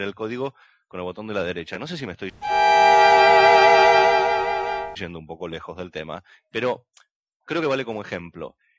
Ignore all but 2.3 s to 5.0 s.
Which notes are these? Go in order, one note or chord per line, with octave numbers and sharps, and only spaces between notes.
G4 A#4 E5 F5 G5 G#5